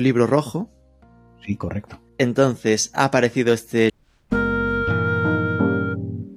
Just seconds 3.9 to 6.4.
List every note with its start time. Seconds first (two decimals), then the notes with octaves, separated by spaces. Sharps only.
4.32 F#1 G#3 B3 A#4
4.87 G2 A#2 E3
5.24 F3 D#4
5.59 G3 A#3 C#4